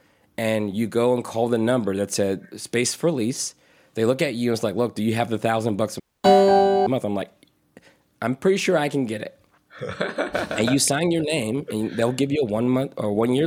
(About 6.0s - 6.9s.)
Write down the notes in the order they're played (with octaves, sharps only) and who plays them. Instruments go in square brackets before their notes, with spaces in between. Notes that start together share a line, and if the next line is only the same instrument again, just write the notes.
[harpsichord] G3 [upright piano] F#5
[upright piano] G5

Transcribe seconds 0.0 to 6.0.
and you go and call the number that said space for lease. They look at you and it's like, look, do you have the thousand bucks a